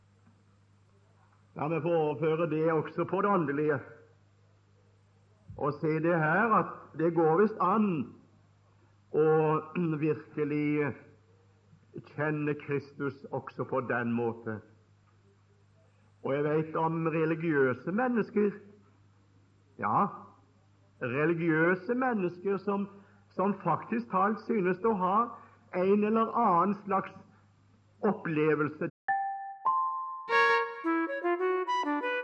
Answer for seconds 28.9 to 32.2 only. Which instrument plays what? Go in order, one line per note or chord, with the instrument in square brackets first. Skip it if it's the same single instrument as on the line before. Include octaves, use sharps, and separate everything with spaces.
[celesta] G5 A6
A5 C6
[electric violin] A#4 C#5
[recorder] E4
C#5
F4
F#4
B5
D4
B4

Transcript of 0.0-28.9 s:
La meg få overføre det også på det åndelige. Og se det her at det går visst an å virkelig kjenne Kristus også på den måte. Og jeg vet om religiøse mennesker. Ja, religiøse mennesker som, som faktisk talt synes å ha en eller annen slags opplevelse,